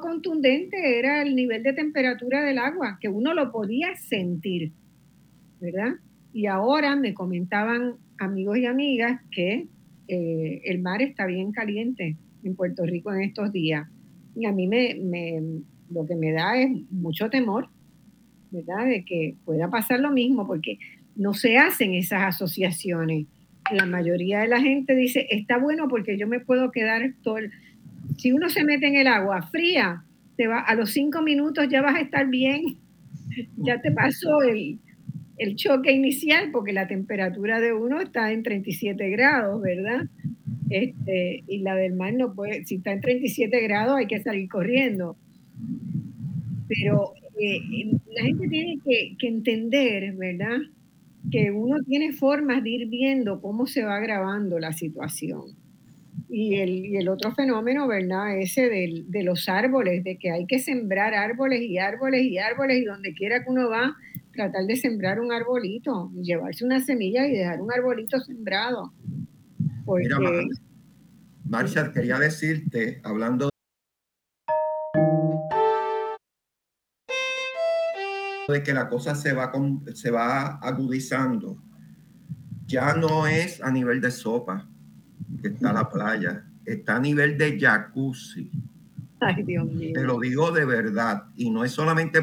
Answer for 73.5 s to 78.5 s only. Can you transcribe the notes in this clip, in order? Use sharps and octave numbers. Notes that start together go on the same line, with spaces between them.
D#5 A#5
D#3 E3 D#5 G5
G4 A4 A5
C5
E5
G4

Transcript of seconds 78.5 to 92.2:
de que la cosa se va, se va agudizando, ya no es a nivel de sopa que está la playa, está a nivel de jacuzzi. Ay, Dios mío. Te lo digo de verdad, y no es solamente